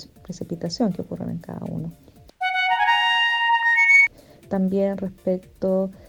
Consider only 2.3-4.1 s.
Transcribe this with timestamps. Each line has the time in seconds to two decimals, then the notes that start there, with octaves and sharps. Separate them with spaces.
2.41 F#5
2.53 F#5
2.70 A#5
2.79 G#5
2.86 A#5
3.52 A#5
3.64 A#6
3.76 C#7
3.88 C#7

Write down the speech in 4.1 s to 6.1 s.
También respecto